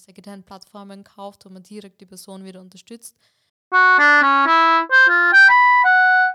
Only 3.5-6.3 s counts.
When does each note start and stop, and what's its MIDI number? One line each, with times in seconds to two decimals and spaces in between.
3.73 3.95 66
3.99 4.20 62
4.23 4.42 61
4.47 4.79 64
4.91 5.06 72
5.09 5.33 65
5.33 5.47 79
5.49 5.83 83
5.84 6.27 78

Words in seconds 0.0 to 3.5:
Secondhand-Plattformen kauft, wo man direkt die Person wieder unterstützt,